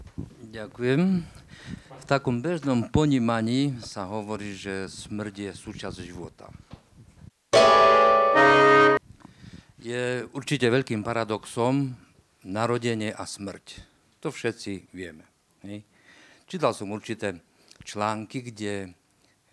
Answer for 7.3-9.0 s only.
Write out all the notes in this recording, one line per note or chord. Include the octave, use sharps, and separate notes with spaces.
G#3 A3 G4 G#4 B4 C#5 D5 E5
C#3 D#4 D#5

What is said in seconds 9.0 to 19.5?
Je určite veľkým paradoxom narodenie a smrť. To všetci vieme. Čítal som určité články, kde e,